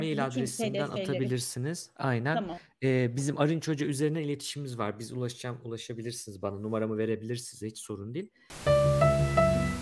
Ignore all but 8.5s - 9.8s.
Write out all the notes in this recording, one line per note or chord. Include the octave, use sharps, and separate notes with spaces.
C#2 D5
C#2
C#2 E5
C#2
F#2 E5
B3